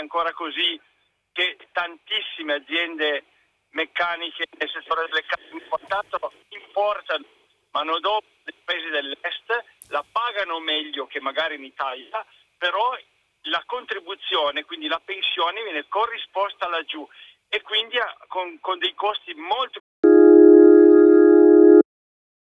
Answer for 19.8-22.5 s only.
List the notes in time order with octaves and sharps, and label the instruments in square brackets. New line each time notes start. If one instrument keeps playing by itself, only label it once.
[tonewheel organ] D#4 F4 G#4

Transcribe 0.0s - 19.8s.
ancora così che tantissime aziende meccaniche nel settore delle case importano manodopera dei paesi dell'est, la pagano meglio che magari in Italia, però la contribuzione, quindi la pensione viene corrisposta laggiù e quindi con, con dei costi molto